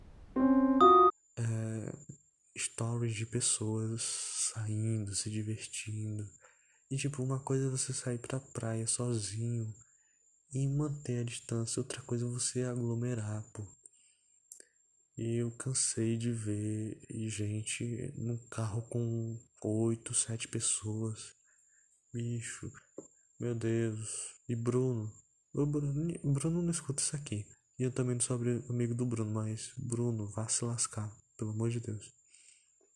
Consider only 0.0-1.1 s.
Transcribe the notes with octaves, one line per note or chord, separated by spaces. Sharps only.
C4 C#4
F4 F#4 D#6